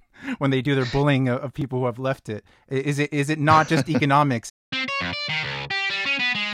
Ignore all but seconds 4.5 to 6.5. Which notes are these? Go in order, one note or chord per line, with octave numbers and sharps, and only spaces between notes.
C4
C#5
F2
D5
D#3
C#2
G4
G3
C#4
B3
G#3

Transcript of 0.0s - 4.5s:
When they do their bullying of, people who have left it? Is it is it not just economics?